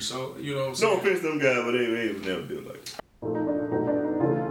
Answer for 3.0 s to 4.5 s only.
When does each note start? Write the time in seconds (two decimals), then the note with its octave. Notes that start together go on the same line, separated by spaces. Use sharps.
3.22 A#2 F3 A3 D#4
3.35 D#4
3.47 D4
3.72 B2 F#3 A3 D#4
3.87 D4
4.04 D#4
4.20 C#3 E3 A3 F4